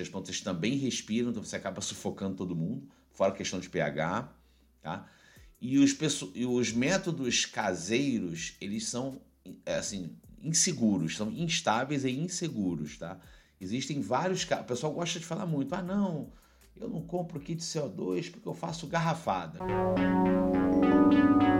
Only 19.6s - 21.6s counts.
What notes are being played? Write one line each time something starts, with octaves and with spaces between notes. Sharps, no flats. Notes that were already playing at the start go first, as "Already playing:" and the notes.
Already playing: F#3
G#2
F#3 C#4
G#2
F#2 C#4
D4
B3
D4
B3
F#3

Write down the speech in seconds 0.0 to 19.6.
As plantas também respiram, então você acaba sufocando todo mundo, fora a questão de pH. Tá? E, os, e os métodos caseiros, eles são é, assim, inseguros, são instáveis e inseguros. Tá? Existem vários O pessoal gosta de falar muito, ah não, eu não compro kit CO2 porque eu faço garrafada.